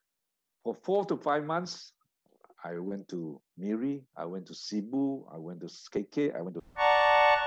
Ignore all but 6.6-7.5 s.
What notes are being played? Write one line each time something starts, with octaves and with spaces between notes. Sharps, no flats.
D5 F#5 A5 A#5 C#6